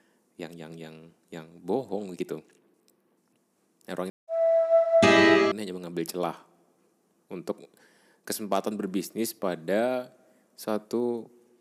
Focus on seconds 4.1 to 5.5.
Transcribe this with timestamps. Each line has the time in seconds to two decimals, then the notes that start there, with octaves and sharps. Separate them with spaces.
4.30 E5
5.02 E4 G4 G#4 D#5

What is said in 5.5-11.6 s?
ini hanya mengambil celah untuk kesempatan berbisnis pada satu